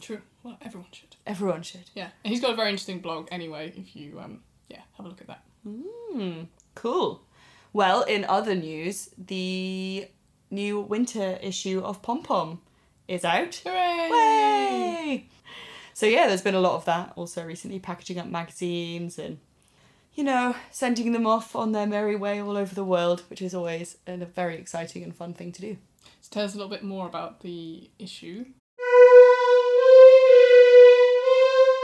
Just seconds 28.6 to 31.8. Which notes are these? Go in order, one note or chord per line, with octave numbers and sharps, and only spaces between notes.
B4
C5
B4
C5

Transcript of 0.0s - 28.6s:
True. Well, everyone should. Everyone should. Yeah, and he's got a very interesting blog anyway. If you um, yeah, have a look at that. Hmm, cool. Well, in other news, the new winter issue of Pom Pom is out. Hooray! Way! So yeah, there's been a lot of that also recently, packaging up magazines and you know, sending them off on their merry way all over the world, which is always a very exciting and fun thing to do. So tell us a little bit more about the issue.